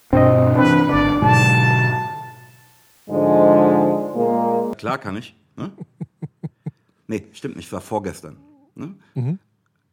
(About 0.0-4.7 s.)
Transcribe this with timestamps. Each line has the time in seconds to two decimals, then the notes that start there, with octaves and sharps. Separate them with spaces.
0.13 G2 B2 C4 D4 C5 D#5
0.55 C3 E3 C4 D4 B4
0.89 G#1 D3 D4 D5
1.22 G#2 B2 D3 F#3 A5
3.09 G#2 D3 F3 G#3
4.15 A#2 G#3 A#3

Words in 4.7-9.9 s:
klar kann ich. Ne? nee, stimmt nicht, war vorgestern. Ne? Mhm.